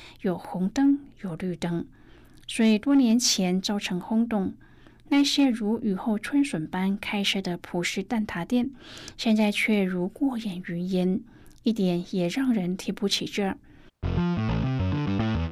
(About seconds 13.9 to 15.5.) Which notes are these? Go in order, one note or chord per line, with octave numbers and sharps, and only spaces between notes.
F1
F3
A2
A1
C3
F#2
D3
G2
A2
E2